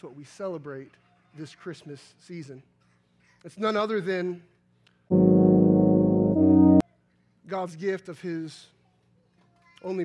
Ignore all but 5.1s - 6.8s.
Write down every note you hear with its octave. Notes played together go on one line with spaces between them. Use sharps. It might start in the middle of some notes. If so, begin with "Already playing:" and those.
Already playing: G#1 G#2 D#3 F#3 B3
F#2 F#3 D#4